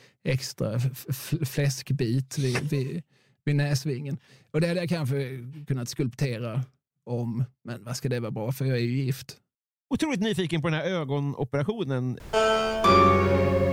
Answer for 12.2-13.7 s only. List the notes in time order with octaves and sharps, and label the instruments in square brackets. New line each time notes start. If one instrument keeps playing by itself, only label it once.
[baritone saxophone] A3
[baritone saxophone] C#2 [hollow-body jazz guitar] F#2 G3 [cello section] C#3 C#5 [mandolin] D6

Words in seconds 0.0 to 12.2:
extra fläskbit vid, vid, vid näsvingen. Och det hade jag kanske kunnat skulptera om, men vad ska det vara bra för? Jag är ju gift. Otroligt nyfiken på den här ögonoperationen.